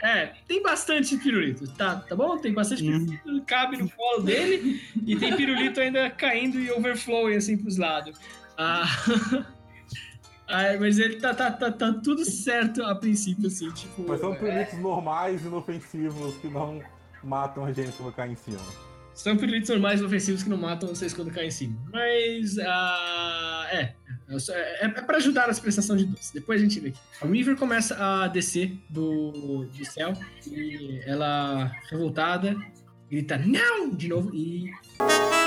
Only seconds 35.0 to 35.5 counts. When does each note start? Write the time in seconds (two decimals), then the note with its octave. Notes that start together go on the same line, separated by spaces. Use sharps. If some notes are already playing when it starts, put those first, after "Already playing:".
Already playing: B2 A3 C#4 G#4
35.09 D#4
35.31 E4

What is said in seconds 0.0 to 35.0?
É, tem bastante pirulito. Tá, tá bom? Tem bastante pirulito. Cabe no colo dele. e tem pirulito ainda caindo e overflowing assim pros lados. Ah. ah, mas ele tá, tá, tá, tá tudo certo a princípio, assim, tipo. Mas são é, pirulitos normais, inofensivos, que não matam a gente quando cai em cima. São pirulitos normais ofensivos que não matam vocês quando caem em cima. Mas, ah, é. É, é, é pra ajudar as prestações de doce. Depois a gente vê aqui. A River começa a descer do, do céu e ela, revoltada, grita não de novo e